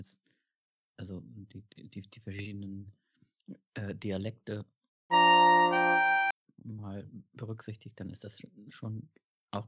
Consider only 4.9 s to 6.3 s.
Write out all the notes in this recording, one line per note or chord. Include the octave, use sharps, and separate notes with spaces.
F3 D4 A#5
G5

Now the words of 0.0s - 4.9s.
jetzt also die, die, die verschiedenen äh, Dialekte